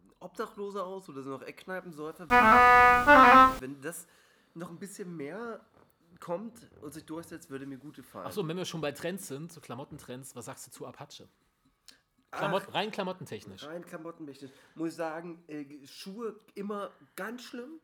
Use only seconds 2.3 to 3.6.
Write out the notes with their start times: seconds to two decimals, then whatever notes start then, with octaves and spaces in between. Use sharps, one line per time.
2.31 B3
2.42 A3
2.52 B3
3.07 D4
3.15 C4
3.24 B3
3.32 C4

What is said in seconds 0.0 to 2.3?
Obdachloser aus oder so nach Eckkneipensäufer.